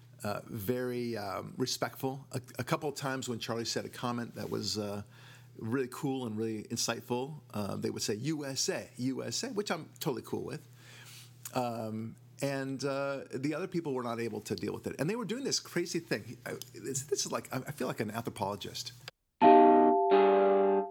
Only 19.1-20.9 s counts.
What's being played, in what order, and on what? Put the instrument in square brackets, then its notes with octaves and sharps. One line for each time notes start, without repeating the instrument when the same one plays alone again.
[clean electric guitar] B2 D#3 D#4 [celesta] G4 F5 A5
[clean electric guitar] G3 D4 G#4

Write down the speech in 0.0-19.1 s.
Uh, very um, respectful. A, a couple of times when Charlie said a comment that was uh, really cool and really insightful, uh, they would say USA, USA, which I'm totally cool with. Um, and uh, the other people were not able to deal with it. And they were doing this crazy thing. I- This, this is like I I feel like an anthropologist,